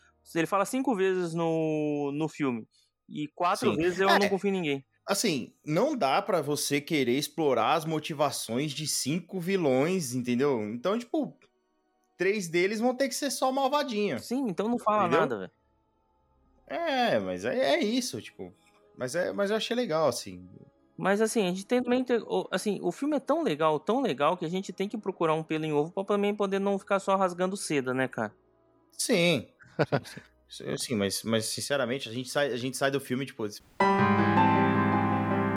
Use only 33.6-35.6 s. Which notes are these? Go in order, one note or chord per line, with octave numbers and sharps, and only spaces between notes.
G3 B5
G#2
E3
C4 A5
G3
G#2
E3 G#5
C4
G3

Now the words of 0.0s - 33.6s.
Ele fala cinco vezes no, no filme. E quatro Sim. vezes eu É. não confio em ninguém. Assim, não dá pra você querer explorar as motivações de cinco vilões, entendeu? Então, tipo, três deles vão ter que ser só malvadinho. Sim, então não fala Entendeu? nada, velho. É, mas é, é isso, tipo. Mas, é, mas eu achei legal, assim. Mas assim, a gente tem também. Assim, o filme é tão legal, tão legal, que a gente tem que procurar um pelo em ovo pra também poder não ficar só rasgando seda, né, cara? Sim. Sim, sim. Sim, sim, mas, mas sinceramente, a gente, sai, a gente sai do filme, tipo, esse